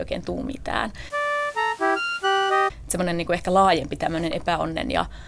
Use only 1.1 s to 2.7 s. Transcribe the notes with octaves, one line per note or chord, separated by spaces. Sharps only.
D5
A4 A#5
E4 G4
F6
G4 F#6
G4 D#5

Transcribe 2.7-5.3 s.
Semmoinen niin kuin ehkä laajempi tämmöinen epäonnen ja